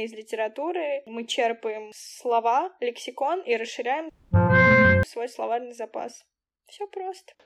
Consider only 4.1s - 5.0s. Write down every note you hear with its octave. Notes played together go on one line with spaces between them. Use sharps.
G2 A#2 F3
B2 F3 C5
B2 G#3 A3
F#2 F#3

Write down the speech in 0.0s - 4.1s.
из литературы мы черпаем слова, лексикон и расширяем